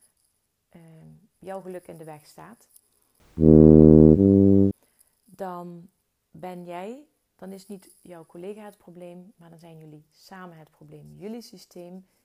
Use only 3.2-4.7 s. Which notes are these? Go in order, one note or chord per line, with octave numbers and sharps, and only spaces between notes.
D#2
G2